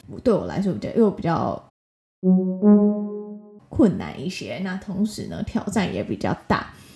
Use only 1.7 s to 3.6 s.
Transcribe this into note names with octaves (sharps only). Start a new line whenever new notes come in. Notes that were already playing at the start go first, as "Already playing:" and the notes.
F#3
G#3